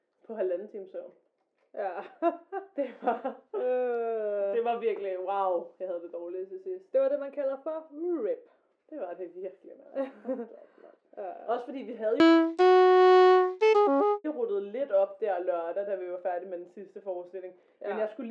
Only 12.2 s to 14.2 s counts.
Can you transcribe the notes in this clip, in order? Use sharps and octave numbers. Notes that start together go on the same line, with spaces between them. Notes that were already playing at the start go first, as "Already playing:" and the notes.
Already playing: E4
F#4
A4
G#4
C#4
G#4